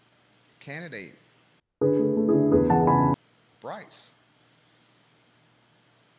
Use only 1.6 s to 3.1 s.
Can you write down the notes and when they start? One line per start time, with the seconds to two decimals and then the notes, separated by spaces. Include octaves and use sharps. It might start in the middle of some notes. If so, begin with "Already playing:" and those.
1.81 D3 G#4 B4
1.99 A3
2.17 A3
2.28 E4 G#4
2.34 D3
2.52 E2 G#4 B4
2.70 E3 F#5 A5
2.87 C#3 G#5 B5